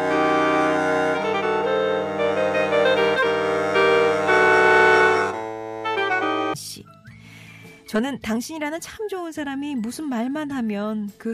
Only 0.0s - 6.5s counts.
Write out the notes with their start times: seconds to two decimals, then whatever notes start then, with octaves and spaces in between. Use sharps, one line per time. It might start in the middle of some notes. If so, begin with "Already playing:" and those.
Already playing: F#2 D#3
0.10 D#4 G4
1.15 G2 D#3 A#4
1.25 A4
1.34 G4
1.42 F#4 A4
1.62 A#4
1.66 A4 C5
2.19 A#4 D5
2.36 C5 D#5
2.53 C5 D#5
2.71 A#4 D5
2.85 C5
2.97 G4 A#4
3.16 C5
3.23 G2 D#3 G4 A#4
3.75 G4 A#4
4.28 F#4 A4
5.31 A2
5.84 A4
5.97 G4
6.10 F#4
6.21 D#4 G4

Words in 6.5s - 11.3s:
씨 저는 당신이라는 참 좋은 사람이 무슨 말만 하면 그